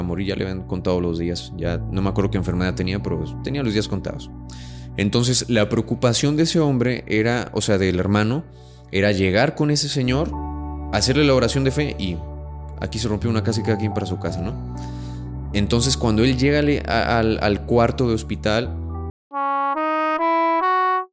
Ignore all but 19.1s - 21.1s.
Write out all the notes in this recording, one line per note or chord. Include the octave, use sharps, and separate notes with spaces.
C#4
D#4
E4
F#4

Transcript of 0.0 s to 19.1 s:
a morir, ya le habían contado los días, ya no me acuerdo qué enfermedad tenía, pero tenía los días contados. Entonces la preocupación de ese hombre era, o sea, del hermano, era llegar con ese señor, hacerle la oración de fe y Aquí se rompió una casa y cada quien para su casa, ¿no? Entonces cuando él llega al, cuarto de hospital,